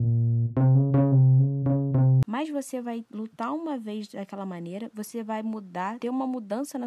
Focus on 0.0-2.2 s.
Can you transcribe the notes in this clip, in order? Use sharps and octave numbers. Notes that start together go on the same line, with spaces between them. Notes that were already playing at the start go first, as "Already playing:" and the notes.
Already playing: A#2
C3
C#3
C#3
C3
C#3
C#3
C3